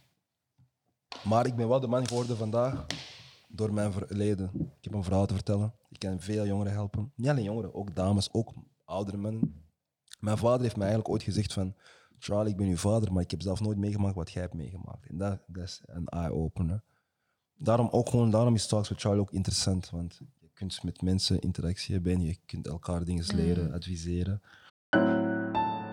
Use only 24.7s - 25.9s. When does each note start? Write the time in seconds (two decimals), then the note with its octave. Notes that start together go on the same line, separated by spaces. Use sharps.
24.93 A2 F#3 C4 E4 F#6
25.55 A5